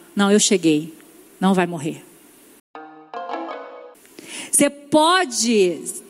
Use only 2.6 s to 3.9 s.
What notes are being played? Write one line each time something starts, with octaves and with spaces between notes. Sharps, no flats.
D#3
A#3 C5
C4 C#4 E4
B4 C#5 D#5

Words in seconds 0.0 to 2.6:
Não, eu cheguei, não vai morrer.